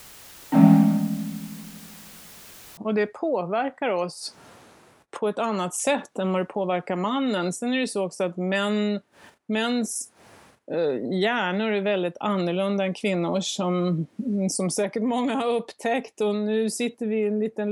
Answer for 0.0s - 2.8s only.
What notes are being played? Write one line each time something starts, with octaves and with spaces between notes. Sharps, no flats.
E3 F3 G#3 A3 B3 C#4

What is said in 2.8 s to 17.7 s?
Och det påverkar oss på ett annat sätt än vad det påverkar mannen. Sen är det ju så också att män, mäns Eh, hjärnor är väldigt annorlunda än kvinnors, som, som säkert många har upptäckt. Och nu sitter vi i en liten